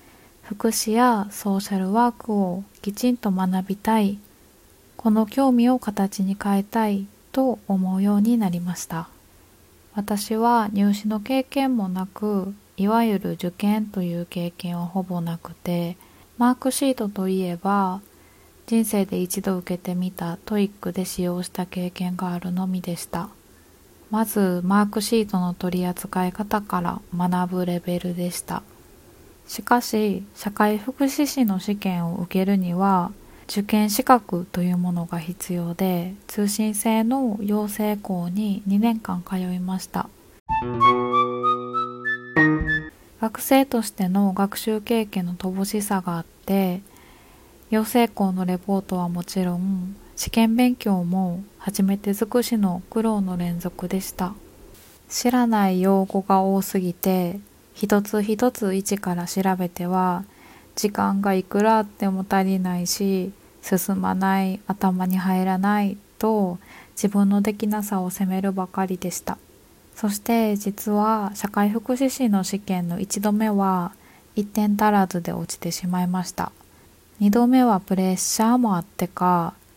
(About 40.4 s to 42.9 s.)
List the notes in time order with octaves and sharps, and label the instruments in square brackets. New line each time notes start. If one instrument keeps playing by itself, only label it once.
[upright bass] C3 [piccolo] A5
[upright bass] B2
A#2
[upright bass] B2 [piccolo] C#6
[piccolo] D6
D#6
E6
A6
[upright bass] D#3 [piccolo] A#6
[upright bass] D#3
[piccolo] A6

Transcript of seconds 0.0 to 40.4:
福祉やソーシャルワークをきちんと学びたいこの興味を形に変えたいと思うようになりました。私は入試の経験もなくいわゆる受験という経験はほぼなくてマークシートといえば 人生で一度受けてみた TOEIC で使用した経験があるのみでした。まずマークシートの取り扱い方から学ぶレベルでした。しかし社会福祉士の試験を受けるには 受験資格というものが必要で通信制の養成校に2年間通いました。